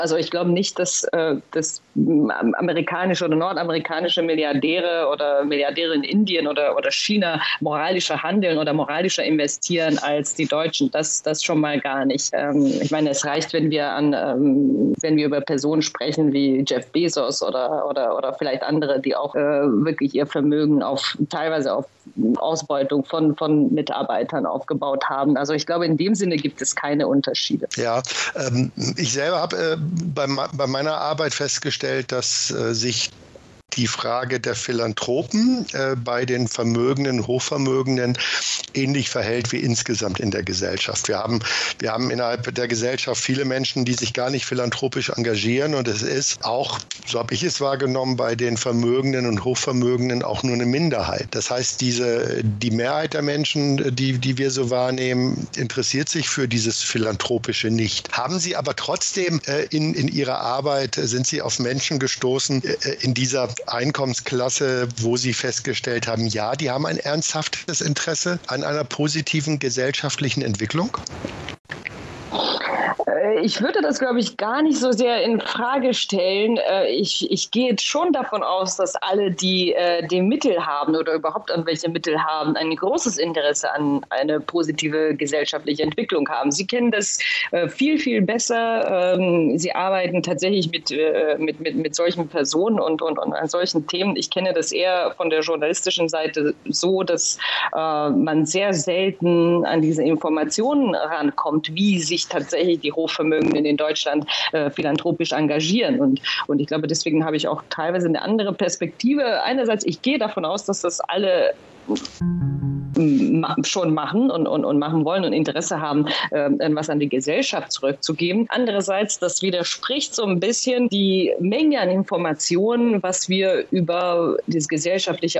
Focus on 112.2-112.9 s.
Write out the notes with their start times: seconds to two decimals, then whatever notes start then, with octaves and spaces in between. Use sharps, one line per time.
112.21 F3
112.41 C#3
112.62 C#3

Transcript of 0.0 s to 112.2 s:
Also ich glaube nicht, dass, äh, dass amerikanische oder nordamerikanische Milliardäre oder Milliardäre in Indien oder, oder China moralischer handeln oder moralischer investieren als die Deutschen. Das, das schon mal gar nicht. Ähm, ich meine, es reicht, wenn wir an, ähm, wenn wir über Personen sprechen wie Jeff Bezos oder, oder, oder vielleicht andere, die auch äh, wirklich ihr Vermögen auf teilweise auf Ausbeutung von, von Mitarbeitern aufgebaut haben. Also ich glaube, in dem Sinne gibt es keine Unterschiede. Ja, ähm, ich selber habe äh, bei, bei meiner Arbeit festgestellt, dass äh, sich die Frage der Philanthropen äh, bei den Vermögenden, Hochvermögenden ähnlich verhält wie insgesamt in der Gesellschaft. Wir haben, wir haben innerhalb der Gesellschaft viele Menschen, die sich gar nicht philanthropisch engagieren und es ist auch, so habe ich es wahrgenommen, bei den Vermögenden und Hochvermögenden auch nur eine Minderheit. Das heißt, diese, die Mehrheit der Menschen, die, die wir so wahrnehmen, interessiert sich für dieses Philanthropische nicht. Haben Sie aber trotzdem äh, in, in Ihrer Arbeit, äh, sind Sie auf Menschen gestoßen äh, in dieser Einkommensklasse, wo Sie festgestellt haben, ja, die haben ein ernsthaftes Interesse an einer positiven gesellschaftlichen Entwicklung? Äh, ich würde das, glaube ich, gar nicht so sehr in Frage stellen. Äh, ich, ich gehe jetzt schon davon aus, dass alle, die äh, die Mittel haben oder überhaupt an welche Mittel haben, ein großes Interesse an eine positive gesellschaftliche Entwicklung haben. Sie kennen das viel, viel besser. Ähm, Sie arbeiten tatsächlich mit, mit, mit, mit solchen Personen und, und, und an solchen Themen. Ich kenne das eher von der journalistischen Seite so, dass man sehr selten an diese Informationen rankommt, wie sich tatsächlich die Hochvermögenden in Deutschland äh, philanthropisch engagieren. Und, und ich glaube, deswegen habe ich auch teilweise eine andere Perspektive. Einerseits, ich gehe davon aus, dass das alle